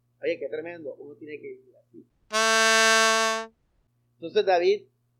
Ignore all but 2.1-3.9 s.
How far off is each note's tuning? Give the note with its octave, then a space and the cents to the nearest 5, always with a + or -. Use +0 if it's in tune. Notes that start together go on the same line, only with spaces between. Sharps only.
A3 +25